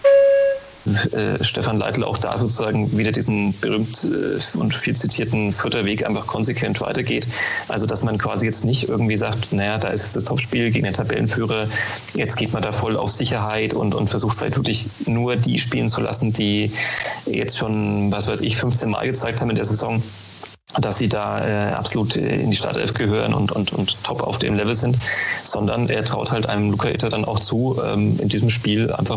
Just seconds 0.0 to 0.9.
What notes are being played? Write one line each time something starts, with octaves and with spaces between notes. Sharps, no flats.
C#5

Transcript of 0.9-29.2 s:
äh, Stefan Leitl auch da sozusagen wieder diesen berühmt äh, und viel zitierten vierter Weg einfach konsequent weitergeht. Also dass man quasi jetzt nicht irgendwie sagt, naja, da ist das Topspiel gegen den Tabellenführer, jetzt geht man da voll auf Sicherheit und, und versucht vielleicht wirklich nur die spielen zu lassen, die jetzt schon, was weiß ich, 15 Mal gezeigt haben in der Saison dass sie da äh, absolut in die Startelf gehören und, und, und top auf dem Level sind, sondern er traut halt einem Luca Itter dann auch zu, ähm, in diesem Spiel einfach